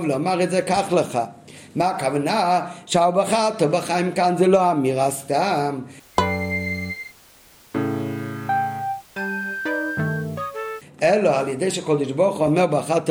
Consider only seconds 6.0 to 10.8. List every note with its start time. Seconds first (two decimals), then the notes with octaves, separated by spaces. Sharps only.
6.18 F#2 A4 B4 D5 G5 C7
7.74 A2 C#3
8.49 G5
9.16 G3 A5 G6 D#7
9.65 D#4 B4 D5
9.97 G2 D#3 A3
10.37 C#5 D#6
10.54 A4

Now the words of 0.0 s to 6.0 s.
לומר את זה קח לך. מה הכוונה? שהבחרת בחיים כאן זה לא אמירה סתם,